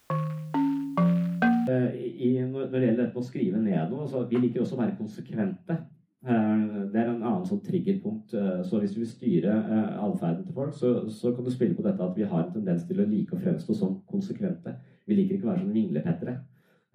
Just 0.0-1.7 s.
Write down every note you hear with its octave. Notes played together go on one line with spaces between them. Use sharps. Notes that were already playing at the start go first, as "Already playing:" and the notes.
D#3
C#4
F3
A#3